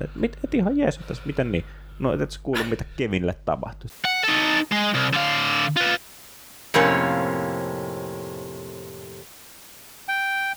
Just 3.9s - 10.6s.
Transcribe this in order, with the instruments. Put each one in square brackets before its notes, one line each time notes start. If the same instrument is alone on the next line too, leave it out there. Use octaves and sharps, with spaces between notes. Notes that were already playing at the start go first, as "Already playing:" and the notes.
[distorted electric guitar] F#5
D#4 A4
G#3
C2
D3 F5
F4 B4
[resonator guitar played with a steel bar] F2 A2 C3 A#3 C#4
[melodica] G5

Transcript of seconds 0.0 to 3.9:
Et, mit, et ihan jees, että miten niin. No, et, et sä kuulu, mitä Kevinille tapahtui.